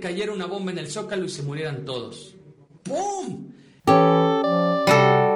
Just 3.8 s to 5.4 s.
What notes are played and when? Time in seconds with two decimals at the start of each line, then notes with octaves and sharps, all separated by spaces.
3.87 E3 C#4 G4 A4
4.44 F3 D5
4.87 C3 G3 F#4 A4